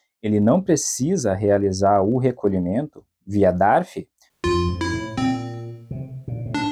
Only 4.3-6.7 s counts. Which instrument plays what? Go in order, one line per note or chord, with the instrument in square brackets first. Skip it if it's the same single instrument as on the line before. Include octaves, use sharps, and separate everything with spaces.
[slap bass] F2 [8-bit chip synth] F4
[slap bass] F2
[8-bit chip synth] E4
[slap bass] A2
[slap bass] A#2 [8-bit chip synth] C4
[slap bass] C3
A#2
A2
[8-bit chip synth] D4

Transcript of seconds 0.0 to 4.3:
ele não precisa realizar o recolhimento via DARF,